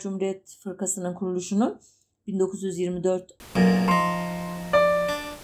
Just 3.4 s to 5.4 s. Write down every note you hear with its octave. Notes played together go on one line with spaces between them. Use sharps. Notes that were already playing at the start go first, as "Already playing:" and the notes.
B1 F#2 A#2
F3 D#4 C6
D5
D4